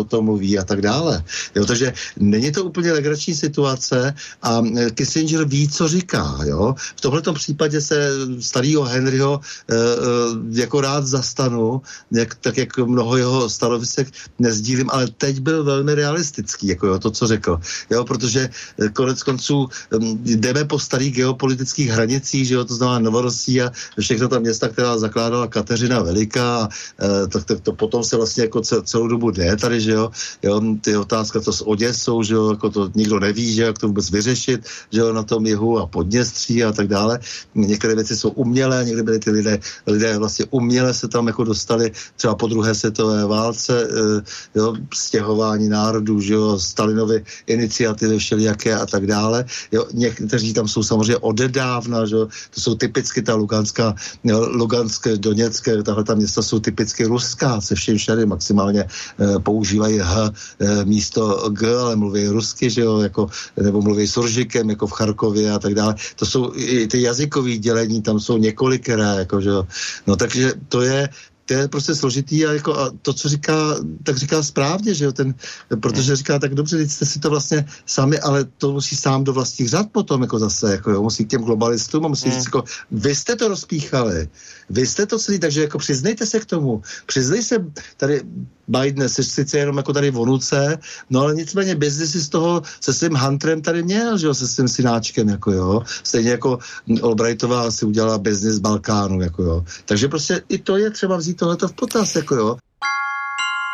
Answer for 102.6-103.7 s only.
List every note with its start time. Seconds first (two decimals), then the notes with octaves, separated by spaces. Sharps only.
102.82 G#5 C#6 F6 G#6 C7
103.38 C6 F6 C7 F7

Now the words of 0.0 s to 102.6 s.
tom mluví a tak dále. Jo, takže není to úplně legrační situace a Kissinger ví, co říká. Jo. V tomto případě se starého Henryho e, e, jako rád zastanu, jak, tak jak mnoho jeho stanovisek nezdílím, ale teď byl velmi realistický, jako jo, to, co řekl. Jo, protože e, konec konců jdeme po starých geopolitických hranicích, že jo, to znamená Novorosí a všechno ta města, která zakládala Kateřina Veliká, e, tak, tak to potom se vlastně jako celou dobu jde tady, že jo, jo ty otázka to s Oděsou, že jo, jako to nikdo neví, že jak to vůbec vyřešit, že jo, na tom jihu a Podněstří a tak dále. Některé věci jsou umělé, někdy byly ty lidé, lidé vlastně uměle se tam jako dostali třeba po druhé světové válce, e, jo, stěhování národů, že jo, Stalinovy iniciativy všelijaké a tak dále. Jo, někteří tam jsou samozřejmě odedávna, že jo, to jsou typicky ta Luganská, Luganské, Doněcké, tahle ta města jsou typicky ruská, se vším všady maximálně používají H e, místo G, ale mluví rusky, že jo, jako, nebo mluví s Uržikem, jako v Charkově a tak dále. To jsou i ty jazykové dělení, tam jsou několikeré, jako, že jo. No takže to je, to je prostě složitý a, jako a to, co říká, tak říká správně, že jo, ten, protože říká, tak dobře, teď jste si to vlastně sami, ale to musí sám do vlastních řad potom, jako zase, jako jo, musí k těm globalistům a musí mm. říct, jako, vy jste to rozpíchali, vy jste to celý, takže jako přiznejte se k tomu, přiznej se, tady Biden jsi sice jenom jako tady vonuce, no ale nicméně biznesy z toho se svým Hunterem tady měl, že jo, se svým synáčkem, jako jo. Stejně jako Albrightová si udělala biznis Balkánu, jako jo. Takže prostě i to je třeba vzít tohleto v potaz, jako jo.